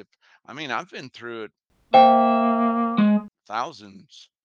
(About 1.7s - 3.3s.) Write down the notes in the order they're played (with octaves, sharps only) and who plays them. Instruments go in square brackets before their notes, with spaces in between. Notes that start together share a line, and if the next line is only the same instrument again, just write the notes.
[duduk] A#3 [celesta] C5 G5 [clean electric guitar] E5
[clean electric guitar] G#3